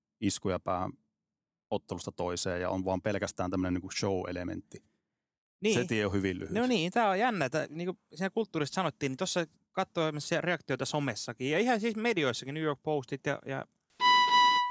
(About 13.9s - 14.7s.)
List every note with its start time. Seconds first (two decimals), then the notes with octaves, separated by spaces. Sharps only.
14.02 B5
14.30 B5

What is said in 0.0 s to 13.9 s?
iskuja päähän ottelusta toiseen ja on vaan pelkästään tämmöinen niin show-elementti. Niin. Se tie on hyvin lyhyt. No niin, tämä on jännä. Että, niin kuin siinä kulttuurista sanottiin, niin tuossa katsoi reaktioita somessakin ja ihan siis medioissakin, New York Postit ja, ja